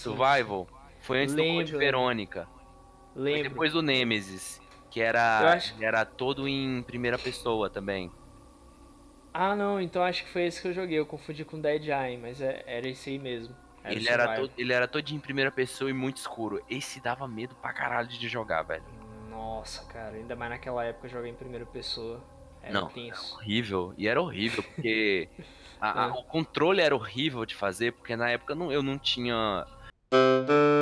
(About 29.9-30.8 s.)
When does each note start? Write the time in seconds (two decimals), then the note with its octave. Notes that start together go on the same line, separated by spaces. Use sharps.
30.12 C3
30.48 D3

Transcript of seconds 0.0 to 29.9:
Survival? Foi antes do Lembro, Code Verônica. Foi Lembro. depois do Nemesis. Que era, acho- era todo em primeira pessoa também. Ah, não, então acho que foi esse que eu joguei. Eu confundi com Dead Island, mas é- era esse aí mesmo. Era Ele era, todo, ele era todo em primeira pessoa e muito escuro. Esse dava medo pra caralho de jogar, velho. Nossa, cara, ainda mais naquela época eu joguei em primeira pessoa. Era Não, tenso. Horrível. E era horrível, porque a- a- É. o controle era horrível de fazer, porque na época eu não, eu não tinha.